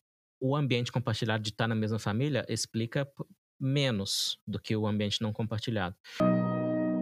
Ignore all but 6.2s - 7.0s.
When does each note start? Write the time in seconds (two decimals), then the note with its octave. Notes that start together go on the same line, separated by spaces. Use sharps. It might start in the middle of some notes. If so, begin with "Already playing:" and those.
Already playing: B2 F#3 B3 D#4 D#5 D#6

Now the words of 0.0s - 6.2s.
o ambiente compartilhado de estar tá na mesma família explica menos do que o ambiente não compartilhado.